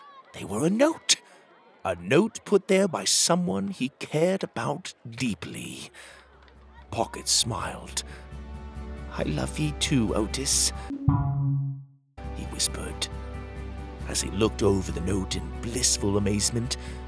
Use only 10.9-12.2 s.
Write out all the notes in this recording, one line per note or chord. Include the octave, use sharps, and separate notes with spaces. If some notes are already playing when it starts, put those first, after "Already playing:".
Already playing: C#4
C#3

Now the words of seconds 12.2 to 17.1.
he whispered. As he looked over the note in blissful amazement,